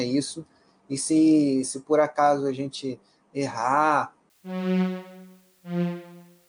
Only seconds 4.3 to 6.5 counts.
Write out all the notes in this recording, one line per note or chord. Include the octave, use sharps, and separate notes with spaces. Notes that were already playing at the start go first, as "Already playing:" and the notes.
F#3
F3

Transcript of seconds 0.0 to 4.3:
isso, e se, se por acaso a gente errar